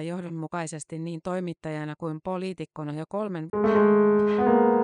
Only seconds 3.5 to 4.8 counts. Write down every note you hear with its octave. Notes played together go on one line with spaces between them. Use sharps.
G#3
A3
G#3
B3
A#3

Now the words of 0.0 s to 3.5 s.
johdonmukaisesti niin toimittajana kuin poliitikkona jo kolmen